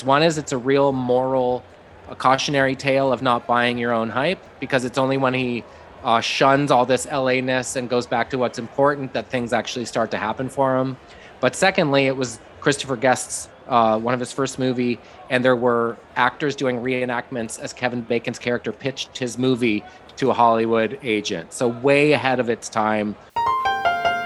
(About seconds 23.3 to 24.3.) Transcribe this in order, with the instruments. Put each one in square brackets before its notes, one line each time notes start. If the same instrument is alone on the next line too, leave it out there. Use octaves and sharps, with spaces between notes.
[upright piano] A#5
C6
G5
F5
F5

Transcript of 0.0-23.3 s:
One is it's a real moral, a cautionary tale of not buying your own hype because it's only when he uh, shuns all this LA ness and goes back to what's important that things actually start to happen for him. But secondly, it was Christopher Guest's uh, one of his first movie, and there were actors doing reenactments as Kevin Bacon's character pitched his movie to a Hollywood agent. So way ahead of its time,